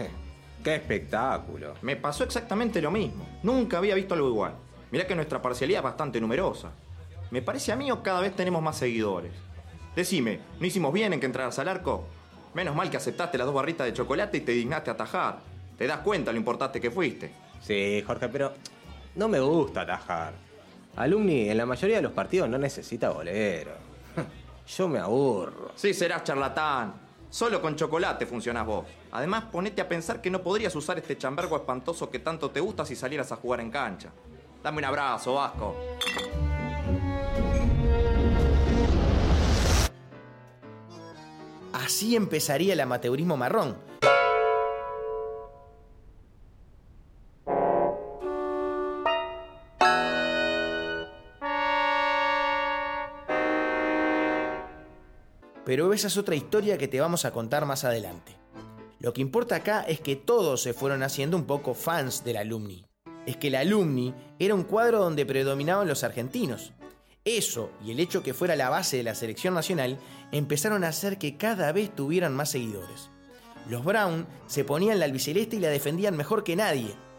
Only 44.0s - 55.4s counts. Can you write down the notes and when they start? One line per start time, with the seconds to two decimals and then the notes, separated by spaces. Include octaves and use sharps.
44.02 A4 B4 C#5 F5
47.48 G2 A#2 C#3 F3
48.21 D4 F#4
49.06 E5 A#5 D#6
49.81 E2 F#4 D#5 A5 E6 F#6 G#6
51.43 D4 C#5 A#5
53.28 D#2 D#3 C4 D#4 F#4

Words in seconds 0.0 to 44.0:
¡Qué espectáculo! Me pasó exactamente lo mismo. Nunca había visto algo igual. Mirá que nuestra parcialidad es bastante numerosa. Me parece a mí o cada vez tenemos más seguidores. Decime, ¿no hicimos bien en que entraras al arco? Menos mal que aceptaste las dos barritas de chocolate y te dignaste a atajar. ¿Te das cuenta lo importante que fuiste? Sí, Jorge, pero no me gusta atajar. Alumni en la mayoría de los partidos no necesita bolero. Yo me aburro. Sí, serás charlatán. Solo con chocolate funcionás vos. Además, ponete a pensar que no podrías usar este chambergo espantoso que tanto te gusta si salieras a jugar en cancha. Dame un abrazo, Vasco. Así empezaría el amateurismo marrón,